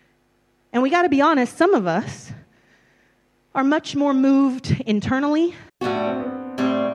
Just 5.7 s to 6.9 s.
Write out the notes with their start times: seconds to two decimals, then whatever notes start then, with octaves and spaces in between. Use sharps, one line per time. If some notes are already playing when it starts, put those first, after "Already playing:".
5.81 A2 G3 B3 F#4
5.95 D4
6.07 C4
6.20 B3
6.58 A2 G3 C4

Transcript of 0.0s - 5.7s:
And we got to be honest, some of us are much more moved internally